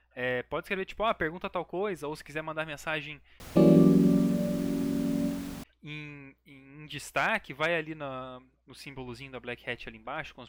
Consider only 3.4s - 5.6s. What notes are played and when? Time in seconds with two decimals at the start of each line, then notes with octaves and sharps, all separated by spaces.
3.56 E3 F#3 G3 A#3 C#4 D5